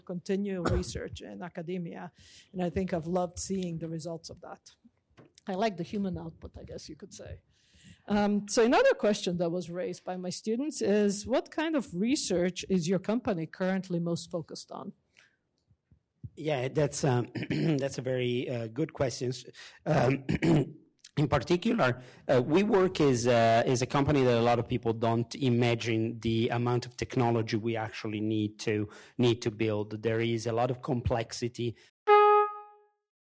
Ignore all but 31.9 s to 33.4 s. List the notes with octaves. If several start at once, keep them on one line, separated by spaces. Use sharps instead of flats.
G#4